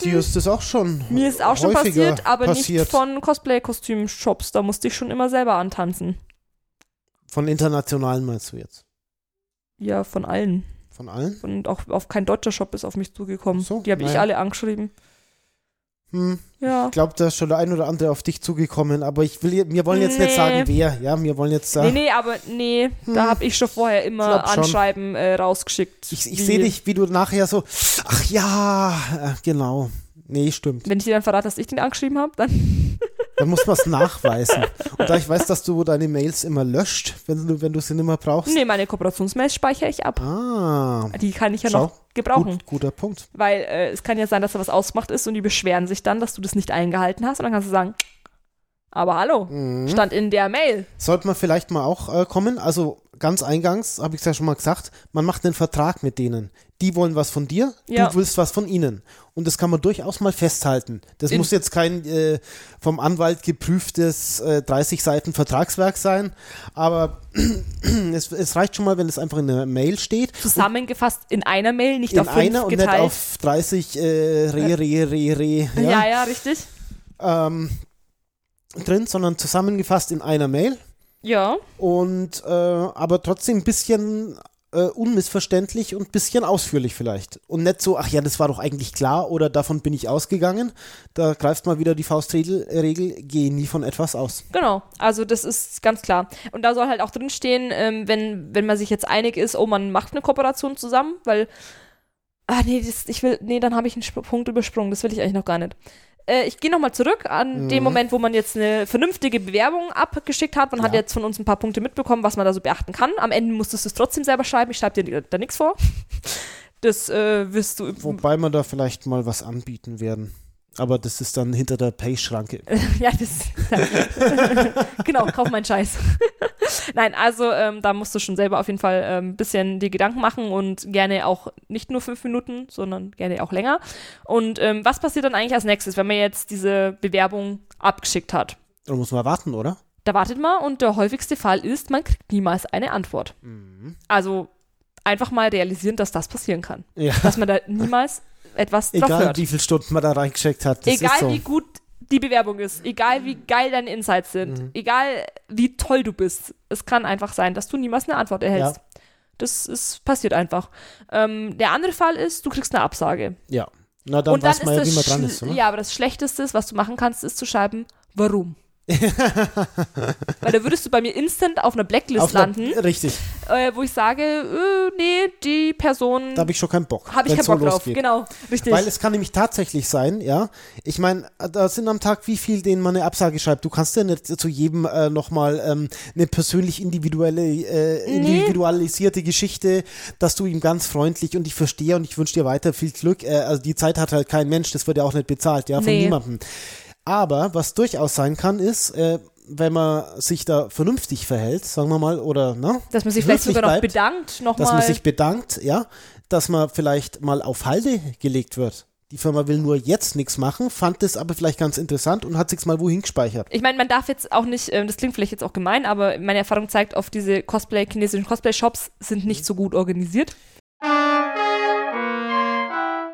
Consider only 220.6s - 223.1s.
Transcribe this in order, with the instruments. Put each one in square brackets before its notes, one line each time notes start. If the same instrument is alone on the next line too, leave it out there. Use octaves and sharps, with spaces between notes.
[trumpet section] C#4 D#5 G#5 [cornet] D4
[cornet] G#4
[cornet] A#3 [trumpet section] F4 B4 C#6
[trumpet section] C#5 C6
[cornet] E4 [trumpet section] G4 F#5